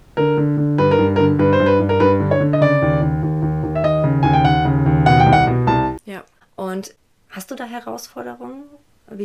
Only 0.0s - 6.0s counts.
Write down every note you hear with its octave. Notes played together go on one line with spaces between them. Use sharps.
D3 A#4
D3
D3
G2 B4
A#4
G2
A#4
D3
G2 B4
C5
G2
B4
G2
A#4
G2 B4
D3
C#5
D3
D#5
C#3 D5
D#2
D#2
D#2
D#2
D#2
E5
D#2 D#5
C#3
D#2 G#5
G5
D#2 F#5
C#3
D#2
B2 F#5
G5
C2
F#5
B2
C2 A5